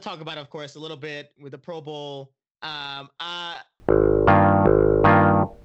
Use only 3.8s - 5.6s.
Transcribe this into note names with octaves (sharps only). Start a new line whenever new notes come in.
G#1
G2 D#3 A#3 F4
G#1
G2 D#3 A#3 F4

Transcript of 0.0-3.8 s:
to talk about, of course, a little bit with the Pro Bowl. Um, uh,